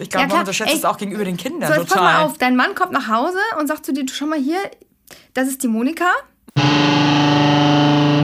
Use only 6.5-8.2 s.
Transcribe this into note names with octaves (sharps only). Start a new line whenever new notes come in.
D3 G#4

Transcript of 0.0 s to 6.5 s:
Ich glaube, Ähm, ja, man unterschätzt Ey, es auch gegenüber den Kindern So, jetzt pass total. mal auf, dein Mann kommt nach Hause und sagt zu dir, du schau mal hier, das ist die Monika,